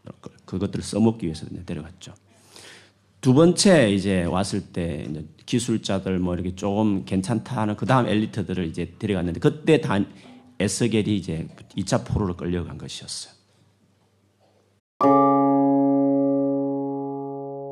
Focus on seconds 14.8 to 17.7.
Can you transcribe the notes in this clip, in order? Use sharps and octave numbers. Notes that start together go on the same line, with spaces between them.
C#3 D6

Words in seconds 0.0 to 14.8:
그것들을 써먹기 위해서 데려갔죠. 두 번째 이제 왔을 때 이제 기술자들 뭐 이렇게 조금 괜찮다 하는 그 다음 엘리트들을 이제 데려갔는데 그때 단 에스겔이 이제 2차 포로로 끌려간 것이었어요.